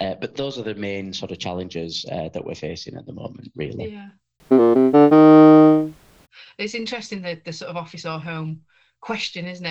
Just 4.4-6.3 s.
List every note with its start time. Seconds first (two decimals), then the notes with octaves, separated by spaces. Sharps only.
4.51 C3
4.58 A#2
4.75 C3
4.94 D3
5.12 D#3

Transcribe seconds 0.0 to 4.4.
Uh, but those are the main sort of challenges uh, that we're facing at the moment, really. Yeah,